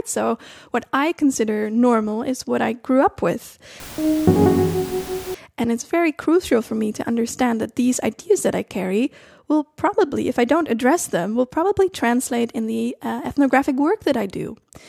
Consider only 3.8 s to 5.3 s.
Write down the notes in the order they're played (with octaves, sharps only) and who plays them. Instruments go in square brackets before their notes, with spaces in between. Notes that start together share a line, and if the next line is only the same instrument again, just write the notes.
[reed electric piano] D#4
F#2 E3 A#3 C#4 F#4
G#4
F#4